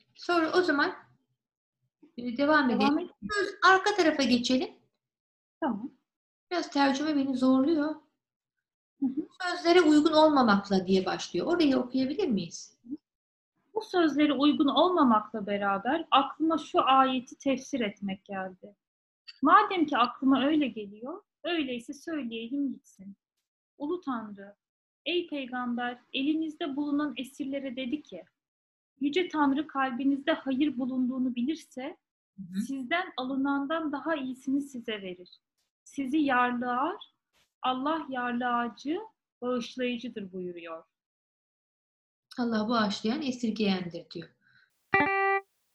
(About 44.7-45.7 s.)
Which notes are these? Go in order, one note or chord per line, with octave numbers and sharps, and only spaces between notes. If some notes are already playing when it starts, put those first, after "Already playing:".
G4
D4
G4